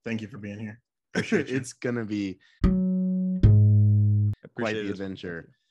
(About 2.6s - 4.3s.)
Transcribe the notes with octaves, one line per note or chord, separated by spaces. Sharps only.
F#3
G#2